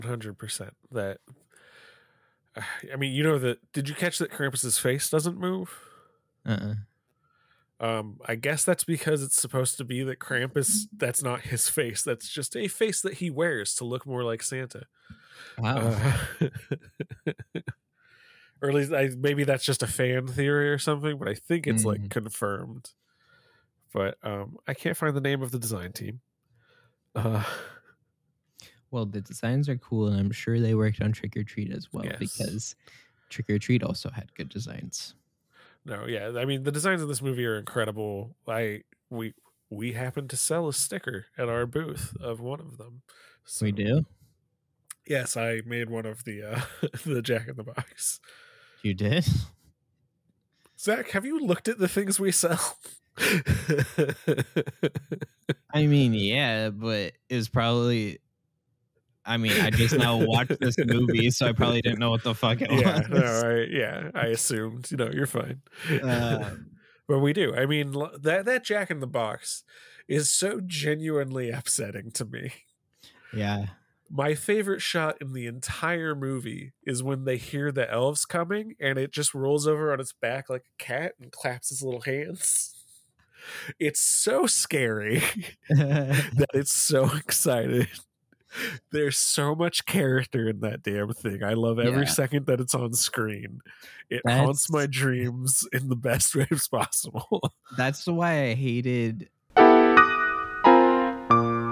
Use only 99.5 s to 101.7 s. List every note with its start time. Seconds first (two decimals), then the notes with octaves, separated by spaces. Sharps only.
99.57 B3 E4 G4 A4 F#5
99.97 D6 D#6 F#6 A#6 D#7
100.64 C4 F4 A#4 G#5 A#5 B5
101.30 A#2 D6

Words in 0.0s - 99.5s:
hundred percent. That. I mean, you know that. Did you catch that Krampus's face doesn't move? Uh-uh. Um, I guess that's because it's supposed to be that Krampus. That's not his face. That's just a face that he wears to look more like Santa. Wow. Uh, or at least I, maybe that's just a fan theory or something, but I think it's like Mhm. confirmed. But um, I can't find the name of the design team. Uh, well, the designs are cool, and I'm sure they worked on Trick 'r Treat as well Yes. because Trick 'r Treat also had good designs. no, yeah, I mean the designs of this movie are incredible. I we we happen to sell a sticker at our booth of one of them. So, We do. Yes, I made one of the uh, the Jack in the Box. You did. Zach, have you looked at the things we sell? I mean, yeah, but it was probably. I mean, I just now watched this movie, so I probably didn't know what the fuck it yeah, was. no, I, yeah, I assumed. You know, you're fine. Uh, but we do. I mean, that that Jack in the Box is so genuinely upsetting to me. yeah. My favorite shot in the entire movie is when they hear the elves coming and it just rolls over on its back like a cat and claps its little hands. It's so scary that it's so excited. There's so much character in that damn thing. I love every Yeah. second that it's on screen. It haunts my dreams in the best ways possible. That's why I hated